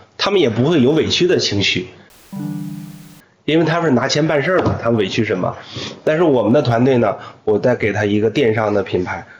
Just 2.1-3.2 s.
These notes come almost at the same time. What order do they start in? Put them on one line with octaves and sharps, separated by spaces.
G3 D3 D4 E3